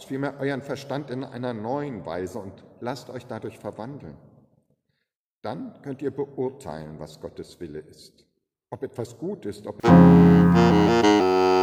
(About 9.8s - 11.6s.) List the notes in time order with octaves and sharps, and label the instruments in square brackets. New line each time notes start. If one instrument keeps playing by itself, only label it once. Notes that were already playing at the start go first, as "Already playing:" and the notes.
[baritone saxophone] A#2
[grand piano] F2 C#3 F3 C4 F4 [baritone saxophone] G#2
[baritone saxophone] A#2
G#2
A#2
G#2
F#2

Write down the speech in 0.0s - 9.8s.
vielmehr euren Verstand in einer neuen Weise und lasst euch dadurch verwandeln. Dann könnt ihr beurteilen, was Gottes Wille ist ob etwas gut ist, ob